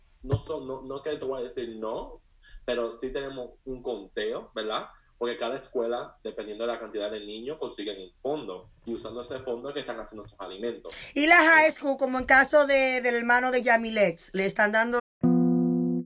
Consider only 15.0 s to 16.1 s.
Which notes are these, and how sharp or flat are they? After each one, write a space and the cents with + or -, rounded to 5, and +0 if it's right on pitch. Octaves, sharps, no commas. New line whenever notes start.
F3 +0 B3 +5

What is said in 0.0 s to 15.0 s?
no, son, no, no que te voy a decir no, pero sí tenemos un conteo, ¿verdad? Porque cada escuela, dependiendo de la cantidad de niños, consiguen un fondo. Y usando ese fondo es que están haciendo estos alimentos. ¿Y la high school, como en caso de, del hermano de Yamilex, le están dando